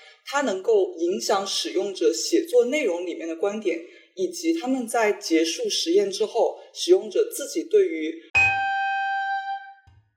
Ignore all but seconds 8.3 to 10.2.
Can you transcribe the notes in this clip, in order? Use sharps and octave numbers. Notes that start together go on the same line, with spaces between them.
G5 D#7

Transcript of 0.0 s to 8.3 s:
它能够影响使用者写作内容里面的观点，以及他们在结束实验之后，使用者自己对于